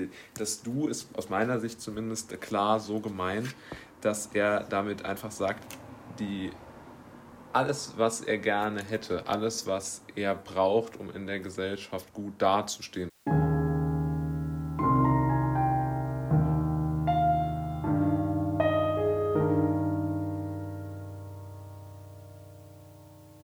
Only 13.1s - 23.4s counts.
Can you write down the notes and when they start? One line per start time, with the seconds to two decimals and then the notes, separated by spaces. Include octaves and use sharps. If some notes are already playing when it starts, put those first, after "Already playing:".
13.26 D#2 C#3 G#5
14.79 C2 C3 D#3 C6
15.04 A#5
15.29 G#5
15.55 G5
16.31 D#2 D#3
17.07 F5
17.84 G2 D#3
18.60 D#5
18.97 G#4
19.35 G2 D#3 A#4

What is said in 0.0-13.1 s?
das Du ist aus meiner Sicht zumindest klar so gemeint, dass er damit einfach sagt, die alles, was er gerne hätte, alles, was er braucht, um in der Gesellschaft gut dazustehen,